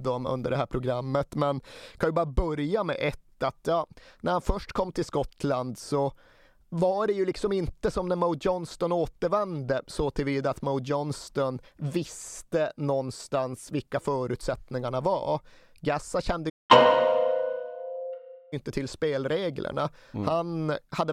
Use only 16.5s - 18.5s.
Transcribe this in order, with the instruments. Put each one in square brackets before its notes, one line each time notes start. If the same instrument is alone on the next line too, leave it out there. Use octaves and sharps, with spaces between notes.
[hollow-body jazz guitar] B4 C5 D#5 F5 A#5 C6